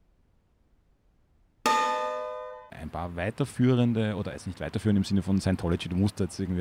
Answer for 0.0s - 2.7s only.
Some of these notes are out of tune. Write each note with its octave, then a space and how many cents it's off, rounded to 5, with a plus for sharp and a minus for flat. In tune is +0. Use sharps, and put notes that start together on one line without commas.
B4 +40 D#5 -30 A5 -5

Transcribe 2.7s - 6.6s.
ein paar weiterführende oder jetzt nicht weiterführend im Sinne von Scientology, du musst jetzt irgendwie